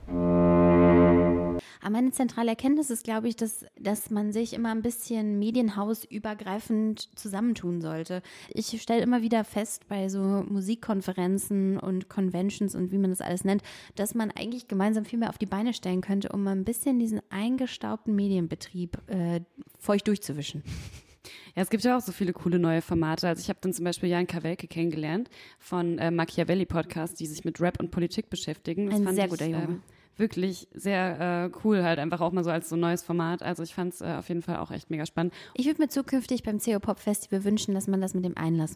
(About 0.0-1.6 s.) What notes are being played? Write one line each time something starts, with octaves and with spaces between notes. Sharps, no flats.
F2